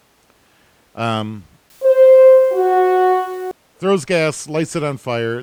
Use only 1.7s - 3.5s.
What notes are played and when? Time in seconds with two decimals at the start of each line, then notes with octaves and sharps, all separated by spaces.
1.83 C5
2.52 F#4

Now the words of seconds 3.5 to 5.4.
throws gas, lights it on fire.